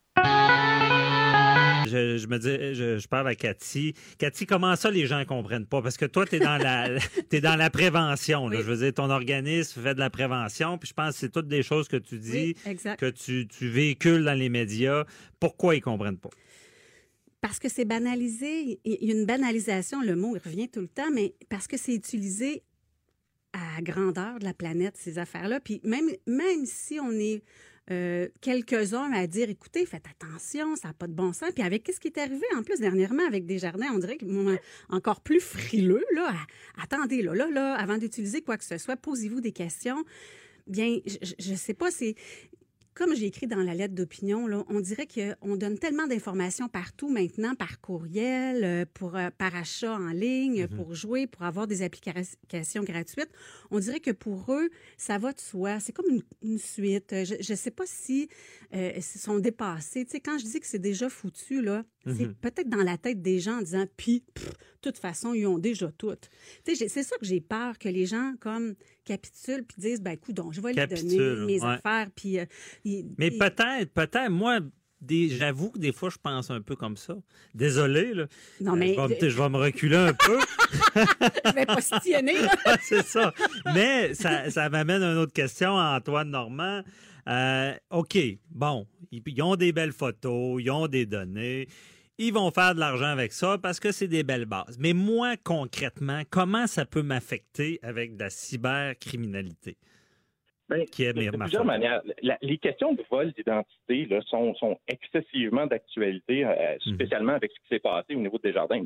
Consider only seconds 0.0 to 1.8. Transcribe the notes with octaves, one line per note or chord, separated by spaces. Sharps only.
F#4
C#3 G#4
B4
A4
A4
B4
A4
G#4
D3 B4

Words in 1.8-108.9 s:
Je, je me dis, je, je, parle à Cathy. Cathy, comment ça les gens comprennent pas? Parce que toi, tu es dans la t'es dans la prévention. Là. Je veux dire, ton organisme fait de la prévention, puis je pense que c'est toutes des choses que tu dis, que tu, tu véhicules dans les médias. Pourquoi ils comprennent pas? Parce que c'est banalisé. Il y a une banalisation, le mot il revient tout le temps, mais parce que c'est utilisé à grandeur de la planète, ces affaires-là. Puis même, même si on est euh, quelques-uns à dire, écoutez, faites attention, ça n'a pas de bon sens. Puis avec ce qui est arrivé en plus dernièrement avec Desjardins, on dirait que encore plus frileux, là, attendez, là, là, là, avant d'utiliser quoi que ce soit, posez-vous des questions. Bien, je, ne sais pas, c'est comme j'ai écrit dans la lettre d'opinion, là, on dirait qu'on donne tellement d'informations partout maintenant, par courriel, euh, pour euh, par achat en ligne, mhm. pour jouer, pour avoir des applications gratuites. On dirait que pour eux, ça va de soi. C'est comme une, suite. Je ne sais pas si euh, sont dépassés. Tu sais, quand je dis que c'est déjà foutu, là, c'est Mhm. peut-être dans la tête des gens en disant, puis, de toute façon, ils ont déjà tout. Tu sais, j'ai- c'est ça que j'ai peur, que les gens, comme, capitulent puis disent, ben, écoute, je vais les donner, mes ouais. affaires, puis... euh, Mais peut-être, peut-être, moi, des, j'avoue que des fois, je pense un peu comme ça. Désolé, là. Non, mais- Je vais, me- je vais me reculer un peu. je vais postillonner, c'est ça. Mais ça, ça m'amène à une autre question, Antoine Normand. Euh, OK, bon, ils, ils ont des belles photos, ils ont des données. Ils vont faire de l'argent avec ça parce que c'est des belles bases. Mais moi, concrètement, comment ça peut m'affecter avec de la cybercriminalité? Ben, qui est de, plusieurs manières. La- les questions de vol d'identité là, sont, sont excessivement d'actualité, euh, Mhm. spécialement avec ce qui s'est passé au niveau de Desjardins.